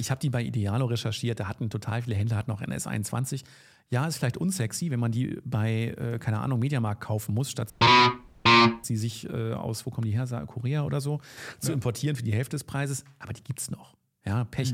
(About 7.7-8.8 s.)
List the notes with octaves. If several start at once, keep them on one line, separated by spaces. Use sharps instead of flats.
A#2
B2
A#2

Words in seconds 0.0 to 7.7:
Ich habe die bei Idealo recherchiert, da hatten total viele Händler hatten noch ein S21. Ja, ist vielleicht unsexy, wenn man die bei, äh, keine Ahnung, Mediamarkt kaufen muss, statt